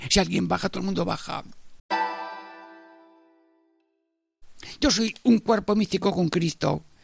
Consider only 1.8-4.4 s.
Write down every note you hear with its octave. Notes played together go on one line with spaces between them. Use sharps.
E4 G4 B4 G5 A5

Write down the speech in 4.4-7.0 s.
Yo soy un cuerpo místico con Cristo.